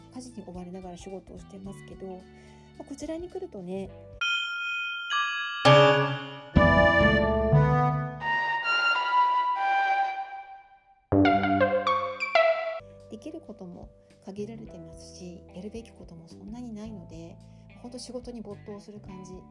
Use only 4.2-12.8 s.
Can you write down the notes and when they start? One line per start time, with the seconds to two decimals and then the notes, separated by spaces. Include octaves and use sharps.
4.21 F6 D#7 G7
5.10 D6 G#6 F#7
5.65 C#3 D4 D7 F7 G7
6.56 G#1 F2 E3 B3 D5
7.00 C#2 A#2 C#3 A3
7.53 D3 B3
8.23 A#5
8.65 F6
8.98 B5
9.58 G5
11.12 G2
11.25 F5
11.43 F5
11.61 C5
11.87 C#6
12.20 D7
12.35 E5